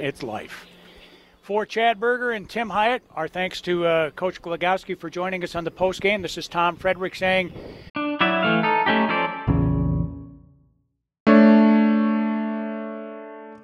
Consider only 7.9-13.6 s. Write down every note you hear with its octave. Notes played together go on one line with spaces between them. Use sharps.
D4
F#3 E4 D5 E5
E3 A3 F5
D#4 A4
A3 C#4 D#4 G4
F3 C#4 A4 C5 D5
A#1 E2 C#3
A3 D4 C#5